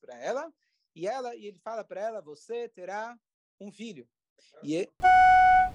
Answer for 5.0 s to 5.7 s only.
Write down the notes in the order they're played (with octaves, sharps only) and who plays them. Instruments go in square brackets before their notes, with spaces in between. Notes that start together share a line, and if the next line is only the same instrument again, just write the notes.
[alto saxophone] F#5